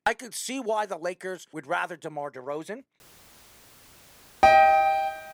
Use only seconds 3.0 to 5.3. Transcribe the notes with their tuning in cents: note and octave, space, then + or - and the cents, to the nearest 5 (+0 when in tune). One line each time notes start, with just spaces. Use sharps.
D#5 +25 G5 +0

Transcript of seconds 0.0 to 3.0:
I could see why the Lakers would rather DeMar DeRozan.